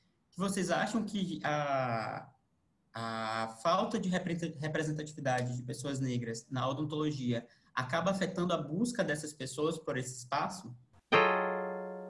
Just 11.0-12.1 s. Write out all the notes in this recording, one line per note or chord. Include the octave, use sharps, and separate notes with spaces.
F#3 F4 G#4 A4 D#5 G5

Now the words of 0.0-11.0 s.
Vocês acham que a, a falta de representatividade de pessoas negras na odontologia acaba afetando a busca dessas pessoas por esse espaço?